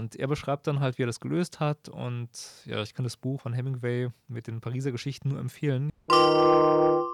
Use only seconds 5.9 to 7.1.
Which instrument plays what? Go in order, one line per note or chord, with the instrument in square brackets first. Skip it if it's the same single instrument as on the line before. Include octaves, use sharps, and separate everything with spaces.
[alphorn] D#3 [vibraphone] F4 B4 G5 [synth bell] C6 D6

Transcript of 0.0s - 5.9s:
Und er beschreibt dann halt, wie er das gelöst hat. Und ja, ich kann das Buch von Hemingway mit den Pariser Geschichten nur empfehlen.